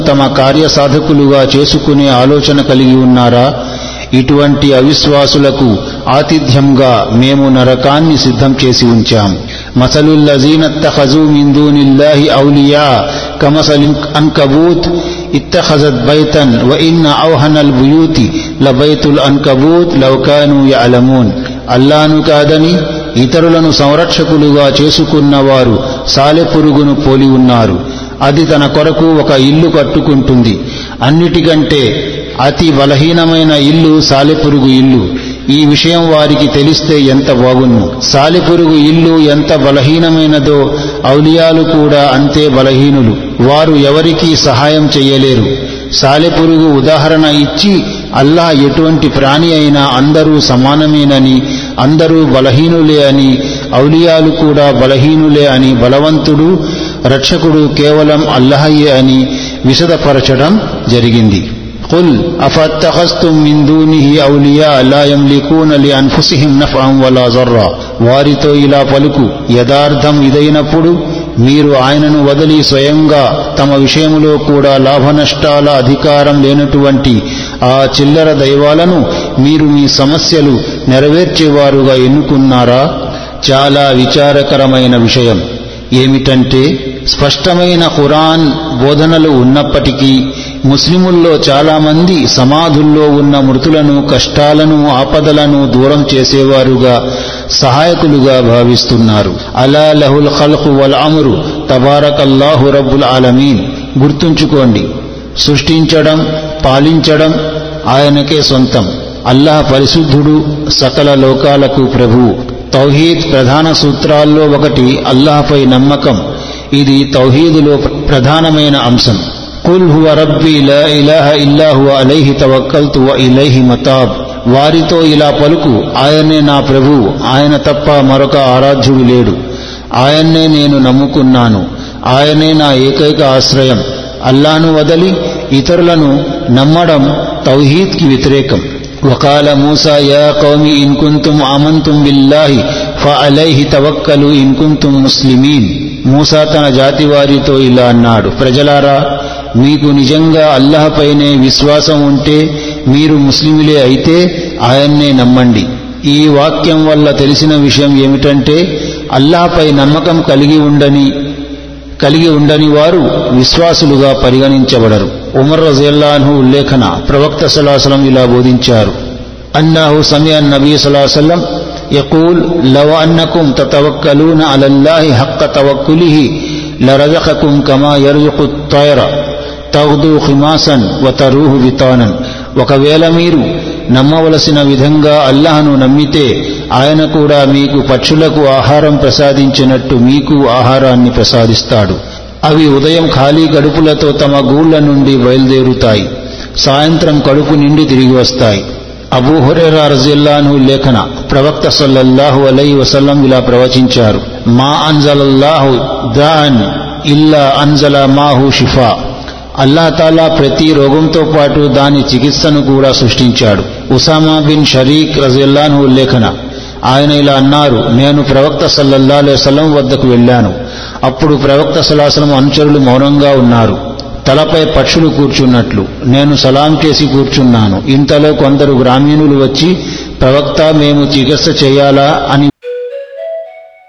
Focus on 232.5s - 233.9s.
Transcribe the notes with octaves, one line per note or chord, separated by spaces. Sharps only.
B4
C#5
E5
F#5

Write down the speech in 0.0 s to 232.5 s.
తమ కార్యసాధకులుగా చేసుకునే ఆలోచన కలిగి ఉన్నారా? ఇటువంటి అవిశ్వాసులకు ఆతిథ్యంగా మేము నరకాన్ని సిద్ధం చేసి ఉంచాం. మసలుల్లజీనత్తఖజూ మిన్ దూనిల్లాహి ఔలియా. كمثل అన్కబూత్ اتخذت బైతన్ وإن أوهن البيوت لبيت العنكبوت అన్కబూత్ లౌకాను يعلمون. అల్లాను కాదని ఇతరులను సంరక్షకులుగా చేసుకున్నవారు సాలెపురుగును పోలి ఉన్నారు. అది తన కొరకు ఒక ఇల్లు కట్టుకుంటుంది. అన్నిటికంటే అతి బలహీనమైన ఇల్లు సాలెపురుగు ఇల్లు. ఈ విషయం వారికి తెలిస్తే ఎంత బాగున్ను సాలెపురుగు ఇల్లు ఎంత బలహీనమైనదో ఔలియాలు కూడా అంతే బలహీనులు వారు ఎవరికీ సహాయం చెయ్యలేరు సాలెపురుగు ఉదాహరణ ఇచ్చి అల్లాహ్ ఎటువంటి ప్రాణి అయినా అందరూ సమానమేనని అందరూ బలహీనులే అని ఔలియాలు కూడా బలహీనులే అని బలవంతుడు రక్షకుడు కేవలం అల్లహయ్యే అని విశదపరచడం జరిగింది قل أفاتخذتم من دونه أولياء لا يملكون لأنفسهم نفعا ولا ضرا వారితో ఇలా పలుకు. యథార్థం ఇదైనప్పుడు మీరు ఆయనను వదిలి స్వయంగా తమ విషయములో కూడా లాభనష్టాల అధికారం లేనటువంటి ఆ చిల్లర దైవాలను మీరు మీ సమస్యలు నెరవేర్చేవారుగా ఎన్నుకున్నారా? చాలా విచారకరమైన విషయం. ఏమిటంటే స్పష్టమైన ఖురాన్ బోధనలు ఉన్నప్పటికీ ముస్లిముల్లో చాలామంది సమాధుల్లో ఉన్న మృతులను కష్టాలను ఆపదలను దూరం చేసేవారుగా సహాయకులుగా భావిస్తున్నారు. అలా లహుల్ ఖల్ఖు వల్ అమరు తబారకల్లాహు రబ్బుల్ ఆలమీన్. గుర్తుంచుకోండి సృష్టించడం పాలించడం ఆయనకే సొంతం. అల్లాహ్ పరిశుద్ధుడు సకల లోకాలకు ప్రభువు తౌహీద్ ప్రధాన సూత్రాల్లో ఒకటి అల్లాహపై నమ్మకం. ఇది తౌహీదులో ప్రధానమైన అంశం. కుల్ హువ రబ్బీ లా ఇలాహ ఇల్లాహు అలైహి తవక్కల్తు వ ఇలైహి మతాబ్. వారితో ఇలా పలుకు ఆయనే నా ప్రభు ఆయన తప్ప మరొక ఆరాధ్యుడు లేడు ఆయన్నే నేను నమ్ముకున్నాను ఆయనే నా ఏకైక ఆశ్రయం అల్లాను వదలి ఇతరులను నమ్మడం తౌహీద్కి వ్యతిరేకం وقال موسى يا قوم إن كنتم آمنتم بالله فعليه توكلوا إن كنتم مسلمين మూసా తన జాతి వారితో ఇలా అన్నాడు ప్రజలారా మీకు నిజంగా అల్లహపైనే విశ్వాసం ఉంటే మీరు ముస్లింలే అయితే ఆయన్నే నమ్మండి. ఈ వాక్యం వల్ల తెలిసిన విషయం ఏమిటంటే అల్లాపై నమ్మకం కలిగి ఉండని కలిగి ఉండని వారు విశ్వాసులుగా పరిగణించబడరు. ఉమర్ రజల్లాన్హు ఉల్లేఖన ప్రవక్త సలాసలం ఇలా బోధించారు. అన్నాహు సమయ నబీ సలాసలం యకూల్ లవ అన్నకుం తవక్కలూన అలల్లాహి హక్క తవక్కులిహి లరజకకుం కమా యరుజుకు తైర తగ్దు హిమాసన్ వతరూహు వితానన్. ఒకవేళ మీరు నమ్మవలసిన విధంగా అల్లాహను నమ్మితే ఆయన కూడా మీకు పక్షులకు ఆహారం ప్రసాదించినట్టు మీకు ఆహారాన్ని ప్రసాదిస్తాడు. అవి ఉదయం ఖాళీ కడుపులతో తమ గూళ్ళ నుండి బయలుదేరుతాయి. సాయంత్రం కడుపు నిండి తిరిగి వస్తాయి. అబూహురేరా రజిల్లాను లేఖన ప్రవక్త సల్లల్లాహు అలై వసల్లం ఇలా ప్రవచించారు. మా అన్జలల్లాహు దాన్ ఇల్లా అన్జల మాహు షిఫా అల్లాతాలా ప్రతి రోగంతో పాటు దాని చికిత్సను కూడా సృష్టించాడు. ఉసామా బిన్ షరీక్ రజిల్లాను ఉల్లేఖన ఆయన ఇలా అన్నారు నేను ప్రవక్త సల్లల్లా వద్దకు వెళ్ళాను. అప్పుడు ప్రవక్త సలాసలం అనుచరులు మౌనంగా ఉన్నారు. తలపై పక్షులు కూర్చున్నట్లు. నేను సలాం చేసి కూర్చున్నాను. ఇంతలో కొందరు గ్రామీణులు వచ్చి ప్రవక్త మేము చికిత్స చేయాలా? అని